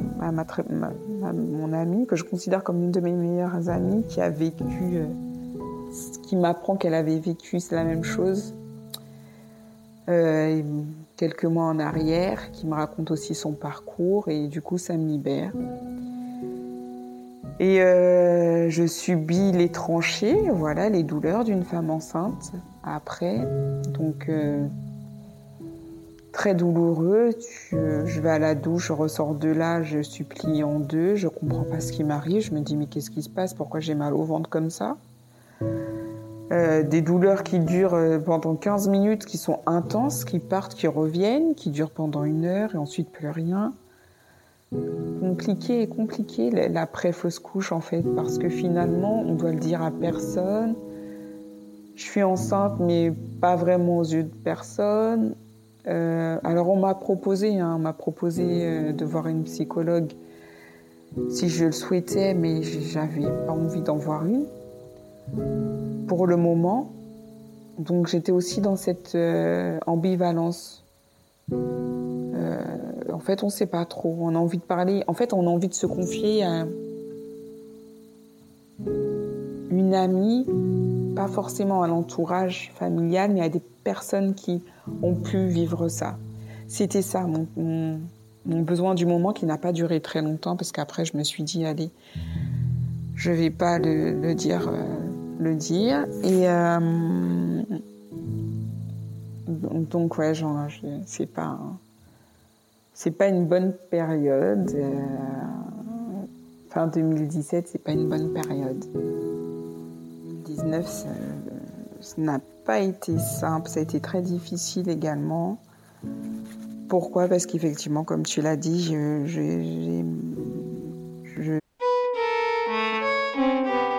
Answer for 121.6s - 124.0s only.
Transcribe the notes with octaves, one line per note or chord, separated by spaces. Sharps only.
B4
A4 A#4
A3
C#5
C4 C#4
B3 G4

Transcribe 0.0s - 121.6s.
à, ma, mon amie, que je considère comme une de mes meilleures amies, qui a vécu, euh, qui m'apprend qu'elle avait vécu, la même chose. Euh, quelques mois en arrière, qui me raconte aussi son parcours, et du coup, ça me libère. Et je subis les tranchées, voilà, les douleurs d'une femme enceinte après. Donc, très douloureux. je vais à la douche, je ressors de là, je suis pliée en deux, je comprends pas ce qui m'arrive. Je me dis mais qu'est-ce qui se passe? Pourquoi j'ai mal au ventre comme ça? Euh, Des douleurs qui durent euh, pendant 15 minutes, qui sont intenses, qui partent, qui reviennent, qui durent pendant une heure et ensuite plus rien. Compliqué, compliqué l'après-fausse couche en fait, parce que finalement, on doit le dire à personne. Je suis enceinte, mais pas vraiment aux yeux de personne. Euh, alors on m'a proposé, hein, m'a proposé euh, de voir une psychologue si je le souhaitais, mais j'avais pas envie d'en voir une pour le moment. Donc j'étais aussi dans cette euh, ambivalence. En fait, on ne sait pas trop. On a envie de parler. En fait, on a envie de se confier à une amie pas forcément à l'entourage familial, mais à des personnes qui ont pu vivre ça. C'était ça, mon, besoin du moment qui n'a pas duré très longtemps, parce qu'après, je me suis dit, allez, je vais pas le, dire. Euh, le dire. Et euh, donc, ouais, c'est pas, c'est pas une bonne période. Euh, fin 2017, c'est pas une bonne période. 2019, ça n'a pas été simple, ça a été très difficile également. Pourquoi? Parce qu'effectivement, comme tu l'as dit, je,